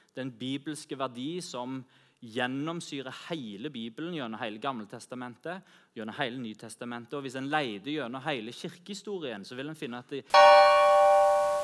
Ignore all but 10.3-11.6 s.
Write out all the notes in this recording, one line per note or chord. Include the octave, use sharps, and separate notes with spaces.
D5 G5 A#5 C#6 F#6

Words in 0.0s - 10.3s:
den bibelske verdi som gjennomsyrer hele Bibelen gjennom hele Gammeltestamentet, gjennom hele Nytestamentet. Og Hvis en leide gjennom hele kirkehistorien, så vil en finne at